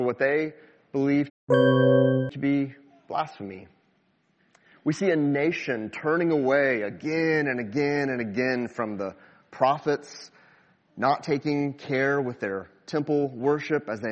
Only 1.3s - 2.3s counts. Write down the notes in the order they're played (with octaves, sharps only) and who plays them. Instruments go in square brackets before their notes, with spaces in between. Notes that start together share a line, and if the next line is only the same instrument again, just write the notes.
[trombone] C3 [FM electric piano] B4 C#5 G6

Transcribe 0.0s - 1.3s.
what they believe